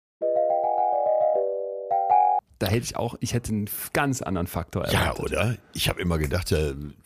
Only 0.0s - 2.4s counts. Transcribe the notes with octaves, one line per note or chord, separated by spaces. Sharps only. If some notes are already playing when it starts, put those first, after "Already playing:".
F4 G#4 B4 D5 D#5
D#5 F5
F5 G5
F#5 G#5
F#5 G#5
D5
D#5
D#5 F5
G4 B4 D5
F5 G5
F#5 G#5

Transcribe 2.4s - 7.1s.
da hätte ich auch, ich hätte einen ganz anderen Faktor erwartet. Ja, oder? Ich habe immer gedacht, äh,